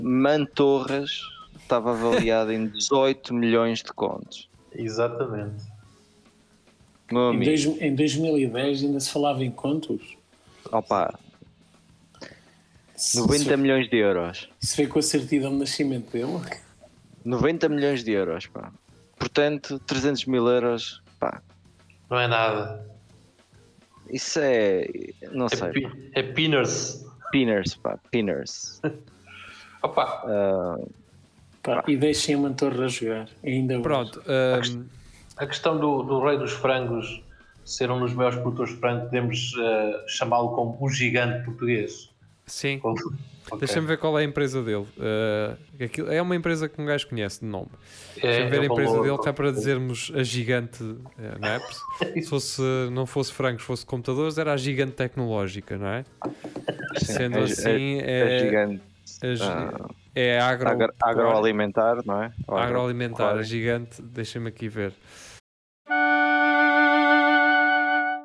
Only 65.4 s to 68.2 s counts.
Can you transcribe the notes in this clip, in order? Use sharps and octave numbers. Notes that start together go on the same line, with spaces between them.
D4 F#5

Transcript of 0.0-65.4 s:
Mantorras estava avaliado em 18 milhões de contos. Exatamente. Meu Em, dois, em 2010 ainda se falava em contos. opa, Se, 90 milhões de euros. se vê com a certidão de nascimento dele. 90 milhões de euros, pá. Portanto, 300 mil euros, pá. Não é nada. Isso é, não É, sei, pi- é pinners. pinners, pá, pinners. Opa, Ah, Pá, e deixem a Mantorra jogar. Ainda hoje. Pronto, ahm, a questão do, do rei dos frangos ser um dos maiores produtores de frango, podemos eh, chamá-lo como o gigante português. sim. Como- Ok. Deixa-me ver qual é a empresa dele. Ah, aquilo- é uma empresa que um gajo conhece de nome. É, Deixa-me ver a é empresa valor- dele, é para dizermos a gigante, eh, não é? Se fosse, não fosse francos, fosse computadores, era a gigante tecnológica, não é? sim, Sendo é, assim, é, é, é gigante. a Ah, é agro, agro- agroalimentar, não é? Ou agroalimentar, agro- gigante, deixa-me aqui ver.